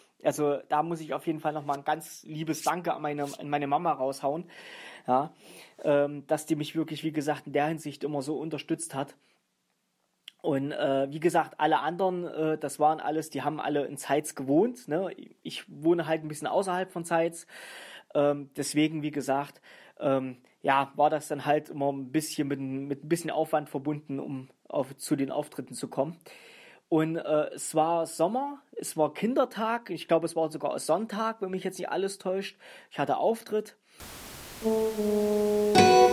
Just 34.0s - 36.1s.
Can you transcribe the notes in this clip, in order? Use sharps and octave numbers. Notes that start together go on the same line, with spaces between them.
A3
G#3
F#4 B4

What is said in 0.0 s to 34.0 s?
Also da muss ich auf jeden Fall nochmal ein ganz liebes Danke an meine, an meine Mama raushauen, ja, ähm, dass die mich wirklich, wie gesagt, in der Hinsicht immer so unterstützt hat. Und äh, wie gesagt, alle anderen, äh, das waren alles, die haben alle in Zeitz gewohnt. Ne? Ich wohne halt ein bisschen außerhalb von Zeitz. Ähm, deswegen, wie gesagt, ähm, ja, war das dann halt immer ein bisschen mit, mit ein bisschen Aufwand verbunden, um auf, zu den Auftritten zu kommen. Und äh, es war Sommer, es war Kindertag, ich glaube, es war sogar Sonntag, wenn mich jetzt nicht alles täuscht. Ich hatte Auftritt